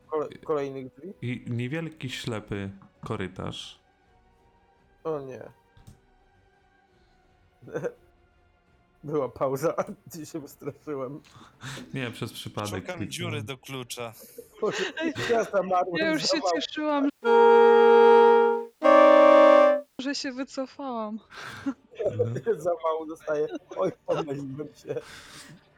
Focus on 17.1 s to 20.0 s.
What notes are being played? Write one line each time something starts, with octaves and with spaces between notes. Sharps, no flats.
A#3 G#4 A#4
C4 D#4 C#5 D5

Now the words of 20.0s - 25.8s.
że się wycofałam. za mało dostaję. Oj, pomyliłem się.